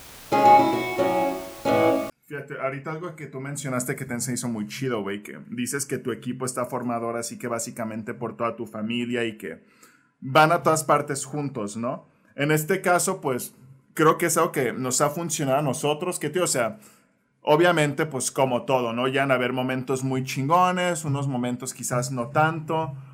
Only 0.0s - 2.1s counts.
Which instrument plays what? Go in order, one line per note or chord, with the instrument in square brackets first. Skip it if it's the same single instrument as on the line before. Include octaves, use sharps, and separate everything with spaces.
[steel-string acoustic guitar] D#3 G#3 C#4 G#4
F#4
E4
F#4
A2 F#3 C#4 F#4
A2 E3 G#3 C#4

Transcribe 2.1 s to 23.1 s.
Fíjate, ahorita algo que tú mencionaste que te hizo muy chido, güey, que dices que tu equipo está formado ahora sí que básicamente por toda tu familia y que van a todas partes juntos, ¿no? En este caso, pues, creo que es algo que nos ha funcionado a nosotros, que, tío, o sea, obviamente, pues, como todo, ¿no? Ya van a haber momentos muy chingones, unos momentos quizás no tanto,